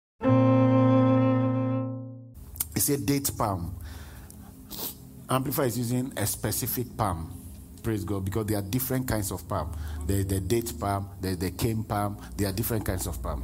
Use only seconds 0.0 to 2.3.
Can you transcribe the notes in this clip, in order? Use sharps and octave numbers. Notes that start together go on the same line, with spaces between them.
A#2 C4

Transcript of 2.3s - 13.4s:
He said, Date palm. Amplified is using a specific palm. Praise God, because there are different kinds of palm. There's the date palm, there's the cane palm, there are different kinds of palm.